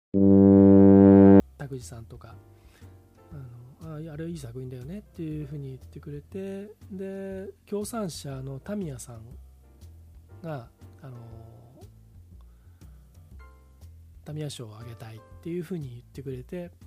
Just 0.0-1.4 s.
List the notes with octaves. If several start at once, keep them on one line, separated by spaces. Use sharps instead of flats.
G2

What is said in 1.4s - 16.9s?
拓司さんとかあのああれはいい作品だよねっていうふうに言ってくれてで協賛者のタミヤさんがあのタミヤ賞をあげたいっていうふうに言ってくれて